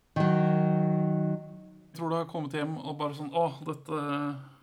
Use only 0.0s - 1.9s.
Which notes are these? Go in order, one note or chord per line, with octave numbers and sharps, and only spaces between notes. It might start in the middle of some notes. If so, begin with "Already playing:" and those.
D#3 F#3